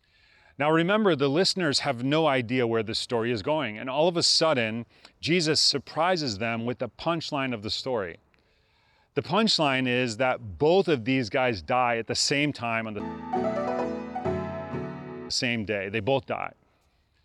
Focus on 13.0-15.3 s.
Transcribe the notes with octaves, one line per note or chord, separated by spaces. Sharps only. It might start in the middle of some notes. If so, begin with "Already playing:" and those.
Already playing: E2 E3 A3 A5
E2 B2 F#3 A3 F#5
E5
D5
B4
E2 E3 A3 B4
F#5
F#2 D3 F#3 A3 E5
E2 D3 F#3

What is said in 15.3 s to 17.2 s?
same day. They both die.